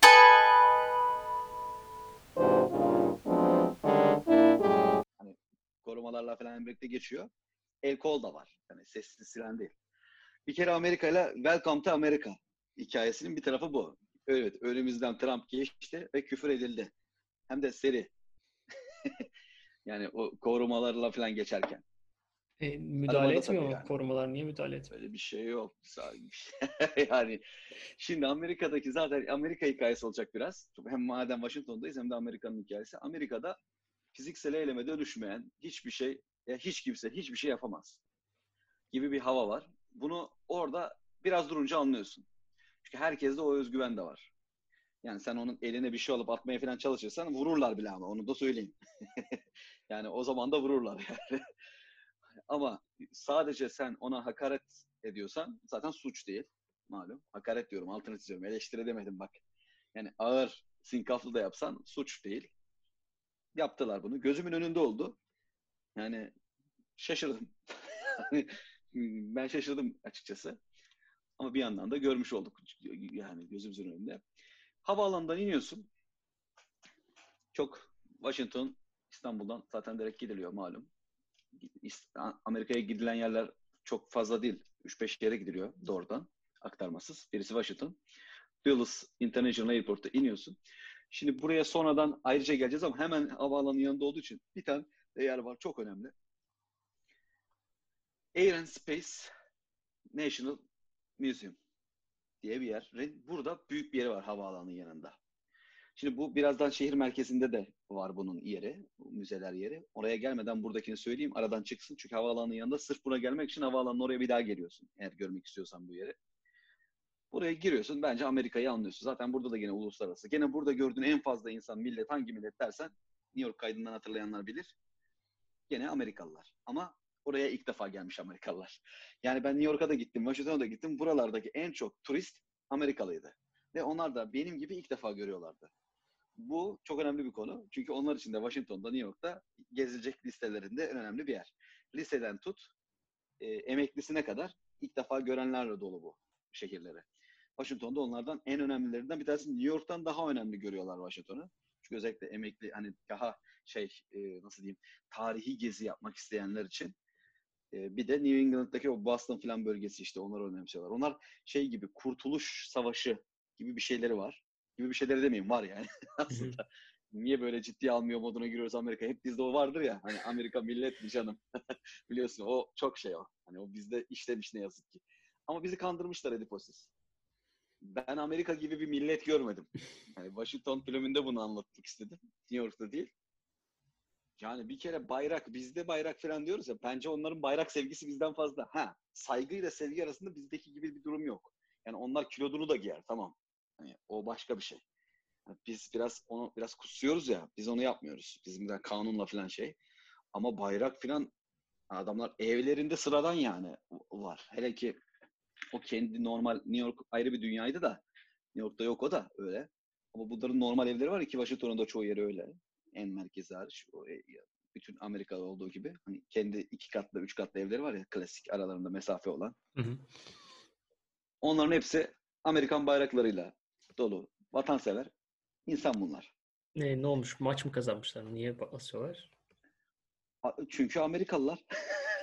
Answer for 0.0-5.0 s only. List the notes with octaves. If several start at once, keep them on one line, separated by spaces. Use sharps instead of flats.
A4 B4 D#5 G#5
G#2 C3 E3 D4 F#4 C5
G2 A#2 C#3 D#4 F4
F3 F#3 G#3 B3 C4 D4
D3 D#3 G3 G#3 C#4 D4
A#2 A#3 D4 E4
F#2 A2 G3 G#3 G4 G#4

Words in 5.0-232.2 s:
Hani korumalarla falan birlikte geçiyor. El kol da var. Yani sessiz silen değil. Bir kere Amerika ile Welcome to America hikayesinin bir tarafı bu. Evet, önümüzden Trump geçti ve küfür edildi. Hem de seri. yani o korumalarla falan geçerken. E, müdahale Arabada etmiyor mu? yani. Korumalar niye müdahale etmiyor? Böyle bir şey yok. yani şimdi Amerika'daki zaten Amerika hikayesi olacak biraz. Hem madem Washington'dayız hem de Amerika'nın hikayesi. Amerika'da fiziksel eyleme dönüşmeyen hiçbir şey, ya hiç kimse hiçbir şey yapamaz gibi bir hava var. Bunu orada biraz durunca anlıyorsun. Çünkü herkeste o özgüven de var. Yani sen onun eline bir şey alıp atmaya falan çalışırsan vururlar bile ama onu da söyleyeyim. yani o zaman da vururlar yani. Ama sadece sen ona hakaret ediyorsan zaten suç değil. Malum. Hakaret diyorum, altını çiziyorum. Eleştiri demedim bak. Yani ağır, sinkaflı da yapsan suç değil. Yaptılar bunu. Gözümün önünde oldu. Yani şaşırdım. ben şaşırdım açıkçası. Ama bir yandan da görmüş olduk. Yani gözümüzün önünde. Havaalanından iniyorsun. Çok Washington, İstanbul'dan zaten direkt gidiliyor malum. Amerika'ya gidilen yerler çok fazla değil. 3-5 yere gidiliyor doğrudan aktarmasız. Birisi Washington. Dulles International Airport'a iniyorsun. Şimdi buraya sonradan ayrıca geleceğiz ama hemen havaalanının yanında olduğu için bir tane yer var çok önemli. Air and Space National Museum diye bir yer. Burada büyük bir yeri var havaalanının yanında. Şimdi bu birazdan şehir merkezinde de var bunun yeri, müzeler yeri. Oraya gelmeden buradakini söyleyeyim, aradan çıksın. Çünkü havaalanının yanında sırf buna gelmek için havaalanının oraya bir daha geliyorsun. Eğer görmek istiyorsan bu yeri. Buraya giriyorsun, bence Amerika'yı anlıyorsun. Zaten burada da gene uluslararası. Gene burada gördüğün en fazla insan, millet, hangi millet dersen, New York kaydından hatırlayanlar bilir. Gene Amerikalılar. Ama oraya ilk defa gelmiş Amerikalılar. Yani ben New York'a da gittim, Washington'a da gittim. Buralardaki en çok turist Amerikalıydı. Ve onlar da benim gibi ilk defa görüyorlardı. Bu çok önemli bir konu. Çünkü onlar için de Washington'da, New York'ta gezilecek listelerinde en önemli bir yer. Liseden tut, e, emeklisine kadar ilk defa görenlerle dolu bu şehirleri. Washington'da onlardan en önemlilerinden bir tanesi New York'tan daha önemli görüyorlar Washington'u. Çünkü özellikle emekli hani daha şey e, nasıl diyeyim tarihi gezi yapmak isteyenler için e, bir de New England'daki o Boston falan bölgesi işte onlar önemsiyorlar. Onlar şey gibi Kurtuluş Savaşı gibi bir şeyleri var. Gibi bir şeyleri demeyeyim var yani aslında. Niye böyle ciddiye almıyor moduna giriyoruz Amerika? Hep bizde o vardır ya. Hani Amerika millet mi canım? Biliyorsun o çok şey o. Hani o bizde işlemiş ne yazık ki. Ama bizi kandırmışlar Ediposis. Ben Amerika gibi bir millet görmedim. Yani Washington filminde bunu anlatmak istedim. New York'ta değil. Yani bir kere bayrak, bizde bayrak falan diyoruz ya. Bence onların bayrak sevgisi bizden fazla. Ha, saygıyla sevgi arasında bizdeki gibi bir durum yok. Yani onlar kilodunu da giyer tamam. Hani o başka bir şey. Yani biz biraz onu biraz kusuyoruz ya. Biz onu yapmıyoruz. Bizim de kanunla falan şey. Ama bayrak falan adamlar evlerinde sıradan yani var. Hele ki o kendi normal New York ayrı bir dünyaydı da New York'ta yok o da öyle. Ama bunların normal evleri var ki Washington'un da çoğu yeri öyle. En merkezi hariç. O, e, bütün Amerika'da olduğu gibi. Hani kendi iki katlı, üç katlı evleri var ya klasik aralarında mesafe olan. Hı hı. Onların hepsi Amerikan bayraklarıyla dolu. Vatansever insan bunlar. Ne, ne olmuş? Maç mı kazanmışlar? Niye asıyorlar? Çünkü Amerikalılar.